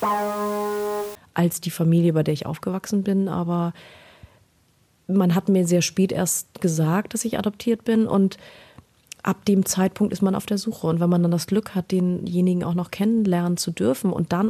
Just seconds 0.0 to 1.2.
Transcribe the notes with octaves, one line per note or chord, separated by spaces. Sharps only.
G#3